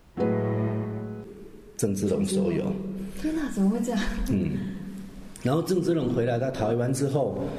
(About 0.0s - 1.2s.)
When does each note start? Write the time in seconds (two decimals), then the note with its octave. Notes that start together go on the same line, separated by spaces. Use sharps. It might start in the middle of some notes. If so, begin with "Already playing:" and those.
0.17 A2 F#3 G#3 B4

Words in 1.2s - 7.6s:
郑芝龙所有。天哪，怎么会这样？嗯。然后郑芝龙回来到台湾之后，